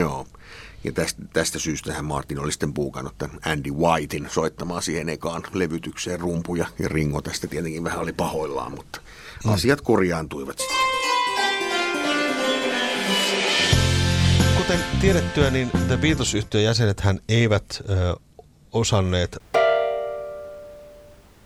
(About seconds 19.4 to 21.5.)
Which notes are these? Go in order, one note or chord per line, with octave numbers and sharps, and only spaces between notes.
G4 A#4 D5 E5 F5